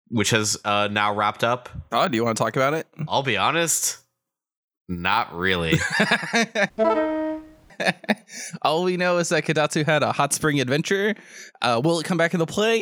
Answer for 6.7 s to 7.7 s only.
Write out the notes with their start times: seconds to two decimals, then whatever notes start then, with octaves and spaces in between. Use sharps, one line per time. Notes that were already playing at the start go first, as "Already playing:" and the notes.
6.79 A3
6.84 E4
6.89 A4
6.95 D#4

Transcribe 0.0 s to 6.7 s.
which has uh now wrapped up. Oh, do you want to talk about it? I'll be honest, not really.